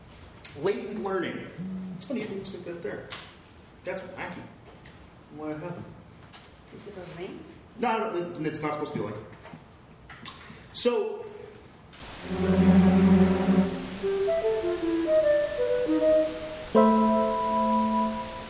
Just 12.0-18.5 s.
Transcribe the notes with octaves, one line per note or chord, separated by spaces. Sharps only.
F2 F#3 G3
G4
E5
A4
F4
E4
D#5
D5
B4
B4
D#4
D#5
A3 C5 E5 B5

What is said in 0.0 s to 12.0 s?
latent learning. It's funny, it looks like that there. That's wacky. What happened? Is it a link? No, no, it's not supposed to be like. So,